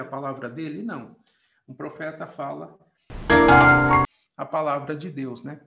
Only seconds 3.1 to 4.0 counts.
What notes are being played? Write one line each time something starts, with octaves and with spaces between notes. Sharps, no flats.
A#3 D4 E4 A4 A#4 G#6
C3 F5 F#5 G#5
F5 F#5 D6
A#5 C#6 C7